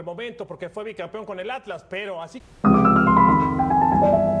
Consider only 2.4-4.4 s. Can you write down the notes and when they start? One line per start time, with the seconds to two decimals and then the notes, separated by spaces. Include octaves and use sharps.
2.64 C#2 C3 F3 D#6
2.74 D6
2.85 E6
2.96 F6
3.07 C6
3.17 B5
3.28 F2 C3 D#3 B5
3.59 G5
3.70 G#5
3.81 A5
3.92 G1 G2 E3 G#5
4.02 D5
4.13 E5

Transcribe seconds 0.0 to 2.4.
momento, porque fue bicampeón con el Atlas, pero así